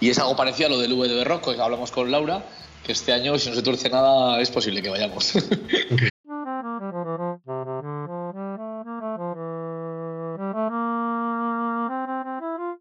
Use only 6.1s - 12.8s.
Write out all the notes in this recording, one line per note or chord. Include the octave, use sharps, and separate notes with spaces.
D4
C4
A#3
G3
F3
E3
F3
C3
C3
D3
F3
G3
A3
A#3
A3
F3
E3
G3
A3
A#3
C4
C4
C4
E4
F4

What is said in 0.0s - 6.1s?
Y es algo parecido a lo del VDB Rock, que hablamos con Laura, que este año, si no se tuerce nada, es posible que vayamos.